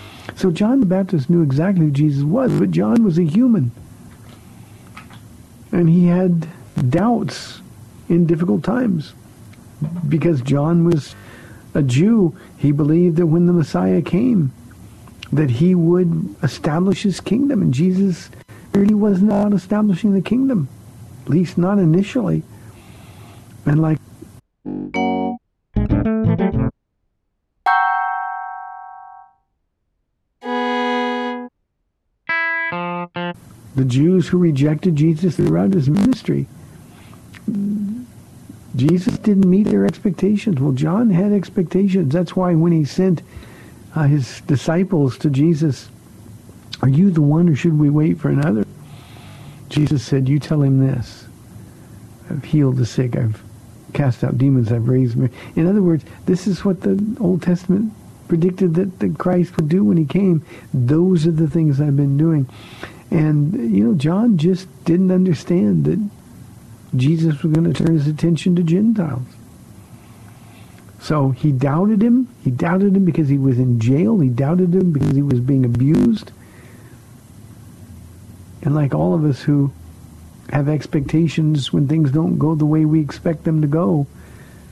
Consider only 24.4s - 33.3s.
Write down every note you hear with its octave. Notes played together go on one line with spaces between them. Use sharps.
G1
F#2 A#3 F#5
A#1 G#3
E1 B1 G#2 D4
A3
A2 E3 A3
F#3 G3 A3
D1 A2 C3
F#5 G5 A#5 C#6 E6 G6
B3 G#4
E4
F3
F3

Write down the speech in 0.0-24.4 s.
So John the Baptist knew exactly who Jesus was, but John was a human. And he had doubts in difficult times. Because John was a Jew, he believed that when the Messiah came, that he would establish his kingdom. And Jesus really was not establishing the kingdom, at least not initially. And like